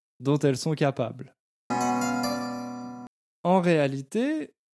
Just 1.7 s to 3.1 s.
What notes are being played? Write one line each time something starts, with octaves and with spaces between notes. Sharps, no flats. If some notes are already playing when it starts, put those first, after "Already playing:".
Already playing: B2 G#3 C#4
F#5
F5
D5